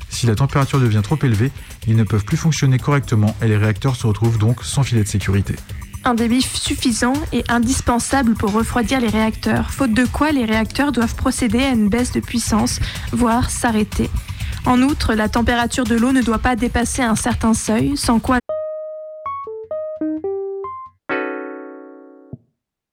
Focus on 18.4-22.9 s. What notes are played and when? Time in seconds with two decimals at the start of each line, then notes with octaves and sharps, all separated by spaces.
18.49 D#5
19.26 C#6
19.47 A4
19.71 D#5
20.01 D#4
20.24 G4
20.64 C6
21.09 C#4 D#4 F#4 A4 B4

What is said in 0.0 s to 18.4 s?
Si la température devient trop élevée, ils ne peuvent plus fonctionner correctement et les réacteurs se retrouvent donc sans filet de sécurité. Un débit suffisant et indispensable pour refroidir les réacteurs, faute de quoi les réacteurs doivent procéder à une baisse de puissance, voire s'arrêter. En outre, la température de l'eau ne doit pas dépasser un certain seuil, sans quoi